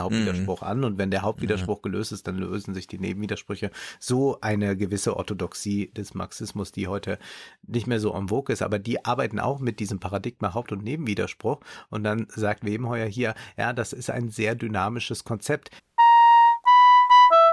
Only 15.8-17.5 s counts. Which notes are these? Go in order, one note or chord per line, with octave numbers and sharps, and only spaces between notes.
A#5
B5
B5
E5